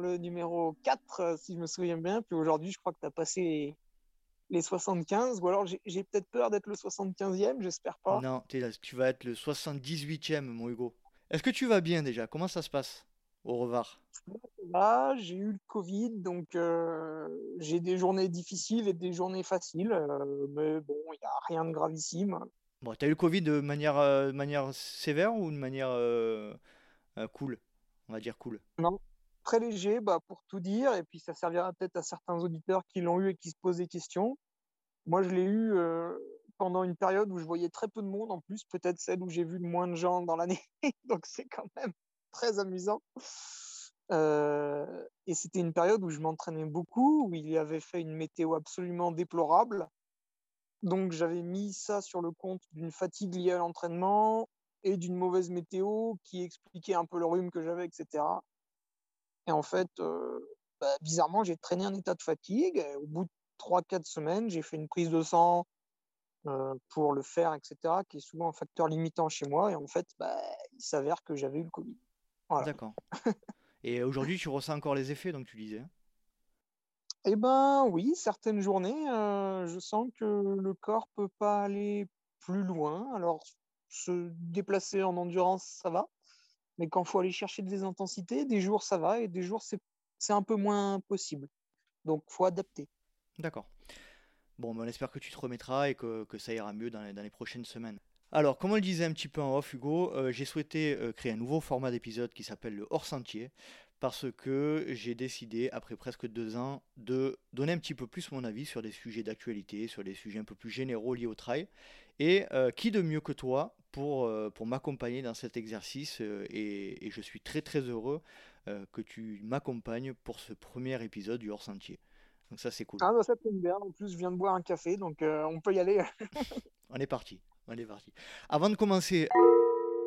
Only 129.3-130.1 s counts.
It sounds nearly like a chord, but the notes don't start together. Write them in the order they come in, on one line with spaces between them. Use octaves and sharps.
F#5 F4 A4 A#4